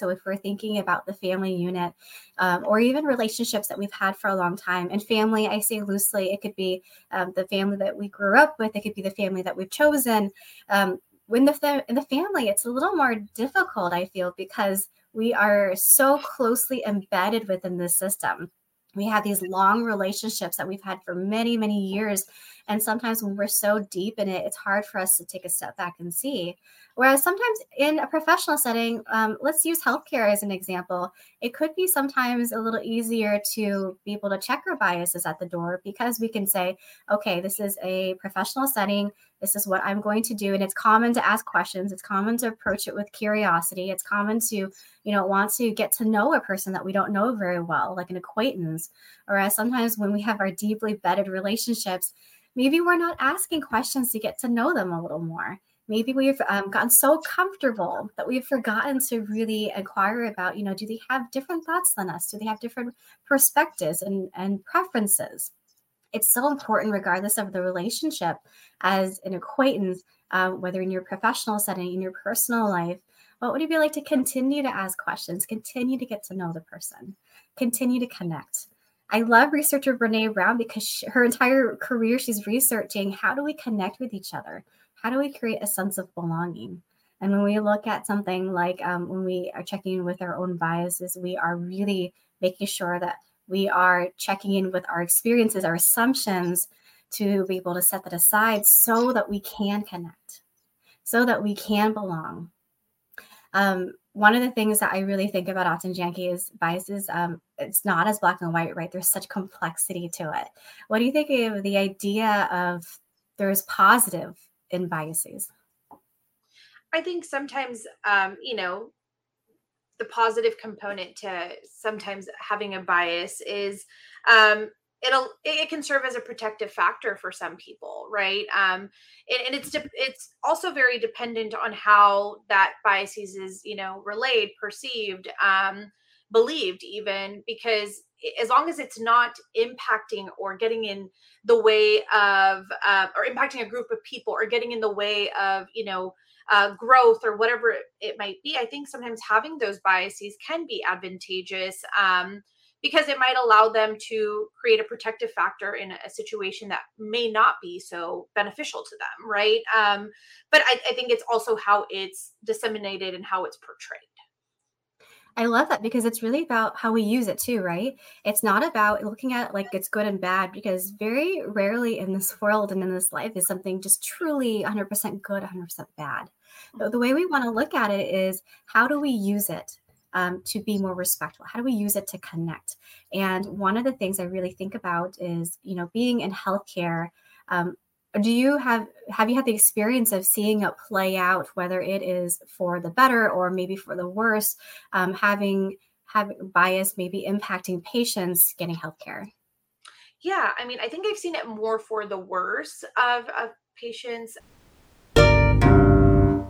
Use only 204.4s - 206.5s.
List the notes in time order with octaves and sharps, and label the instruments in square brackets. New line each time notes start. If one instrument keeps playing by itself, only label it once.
[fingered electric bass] G#1 D2 [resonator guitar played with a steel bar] A#4 D5
[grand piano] C#2 G2 [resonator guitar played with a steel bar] A#2